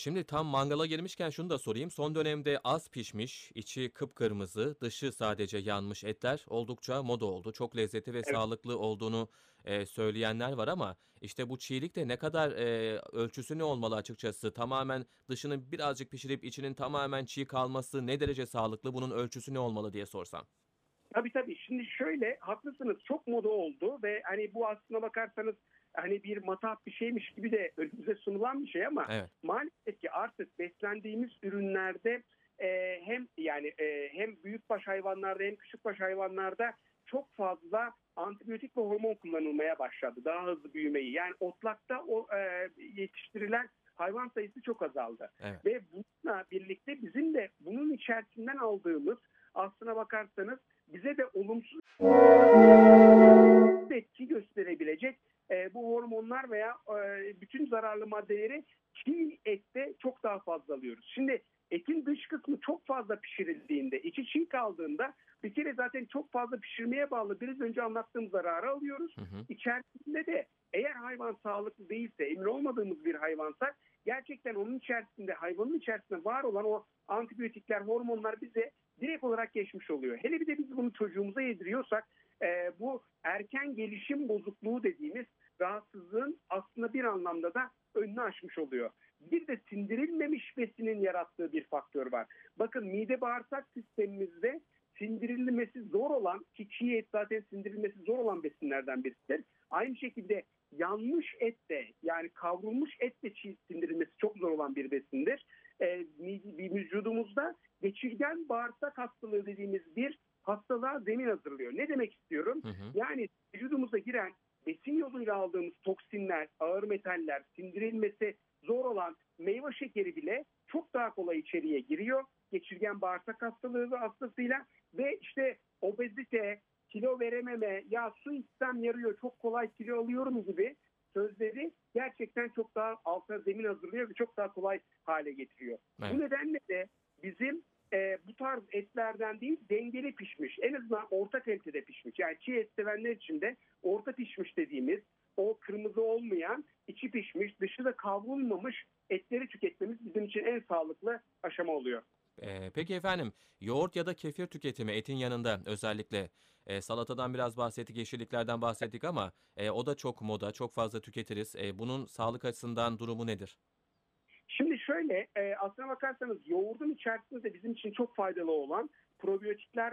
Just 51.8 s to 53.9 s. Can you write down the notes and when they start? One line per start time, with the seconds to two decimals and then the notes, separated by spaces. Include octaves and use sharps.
52.01 G2 B3 C#4 A#4 E5
52.52 A3 E4 G4 G5
53.15 F#4